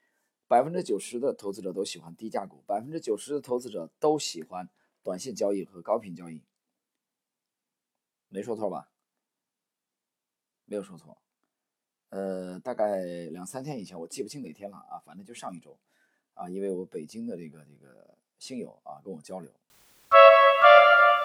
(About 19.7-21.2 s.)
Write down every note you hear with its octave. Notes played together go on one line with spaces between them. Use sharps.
C#5 E5
D5 F5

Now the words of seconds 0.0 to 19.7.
百分之九十的投资者都喜欢低价股，百分之九十的投资者都喜欢短线交易和高频交易，没说错吧？没有说错。呃，大概两三天以前，我记不清哪天了啊，反正就上一周啊，因为我北京的这个这个星友啊跟我交流